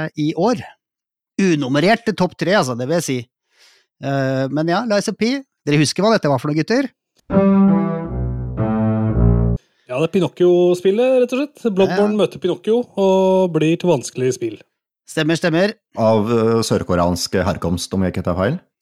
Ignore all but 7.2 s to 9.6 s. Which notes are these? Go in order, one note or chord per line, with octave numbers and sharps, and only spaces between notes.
G3
E3
B1
A2
A#1